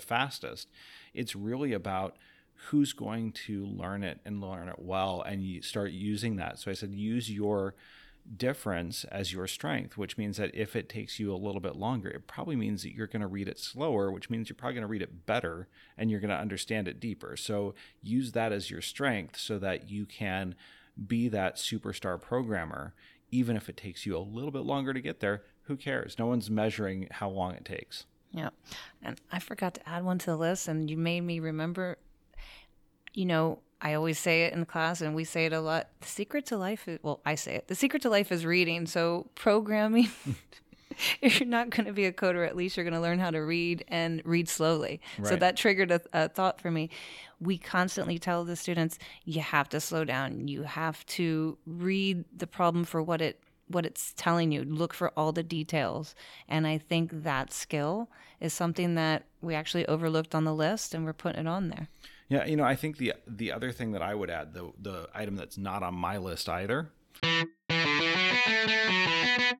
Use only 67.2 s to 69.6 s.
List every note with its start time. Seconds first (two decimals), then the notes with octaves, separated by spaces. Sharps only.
67.24 E3
67.70 E3
67.85 D3
68.00 E3
68.16 F#3
68.31 B3
68.46 A3
68.67 A3
68.88 F#3
69.07 E3
69.23 B3
69.39 B3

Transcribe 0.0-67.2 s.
fastest. It's really about who's going to learn it and learn it well and you start using that. So I said, use your difference as your strength, which means that if it takes you a little bit longer, it probably means that you're going to read it slower, which means you're probably going to read it better and you're going to understand it deeper. So use that as your strength so that you can be that superstar programmer, even if it takes you a little bit longer to get there. Who cares? No one's measuring how long it takes. Yeah. And I forgot to add one to the list, and you made me remember you know, I always say it in class and we say it a lot. The secret to life is, well, I say it. The secret to life is reading. So, programming, if you're not going to be a coder, at least you're going to learn how to read and read slowly. Right. So, that triggered a, a thought for me. We constantly tell the students, you have to slow down. You have to read the problem for what it what it's telling you. Look for all the details. And I think that skill is something that we actually overlooked on the list and we're putting it on there. Yeah, you know, I think the the other thing that I would add, the the item that's not on my list either,